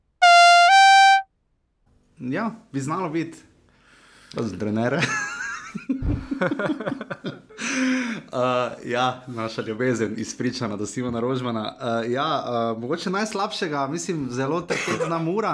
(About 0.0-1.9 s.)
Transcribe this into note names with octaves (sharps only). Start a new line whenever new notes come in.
F5
G5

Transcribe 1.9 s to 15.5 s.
Ja, bi znalo biti. Zdrenere. uh, ja, naša ljubezen izpričana, da si imamo naročbena. Uh, ja, uh, mogoče najslabšega, mislim, zelo trpetna mura.